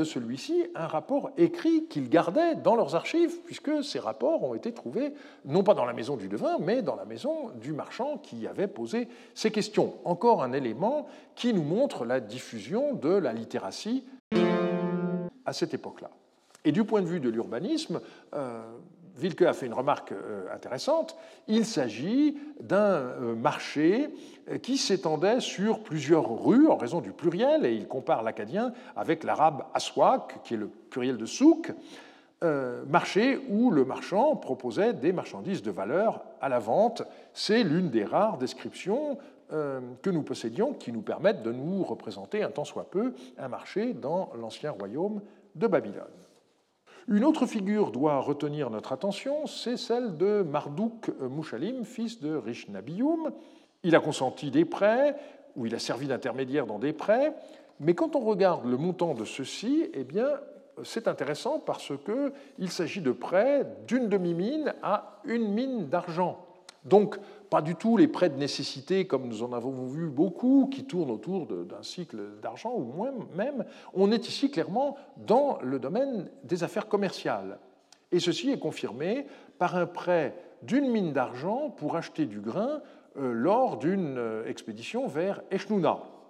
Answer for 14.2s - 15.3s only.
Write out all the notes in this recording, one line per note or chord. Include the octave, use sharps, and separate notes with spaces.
F3 F#3 A3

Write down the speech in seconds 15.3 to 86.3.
à cette époque-là. Et du point de vue de l'urbanisme, euh, Wilke a fait une remarque euh, intéressante. Il s'agit d'un euh, marché euh, qui s'étendait sur plusieurs rues en raison du pluriel, et il compare l'acadien avec l'arabe aswak, qui est le pluriel de souk, marché où le marchand proposait des marchandises de valeur à la vente. C'est l'une des rares descriptions que nous possédions qui nous permettent de nous représenter un tant soit peu un marché dans l'ancien royaume de Babylone. Une autre figure doit retenir notre attention, c'est celle de Marduk Mouchalim, fils de Rishnabiyum. Il a consenti des prêts, ou il a servi d'intermédiaire dans des prêts, mais quand on regarde le montant de ceux-ci, eh bien, c'est intéressant parce qu'il s'agit de prêts d'une demi-mine à une mine d'argent. Pas du tout les prêts de nécessité comme nous en avons vu beaucoup, qui tournent autour d'un cycle d'argent, ou moins même. On est ici clairement dans le domaine des affaires commerciales. Et ceci est confirmé par un prêt d'une mine d'argent pour acheter du grain euh, lors d'une euh, expédition vers Eshnouna.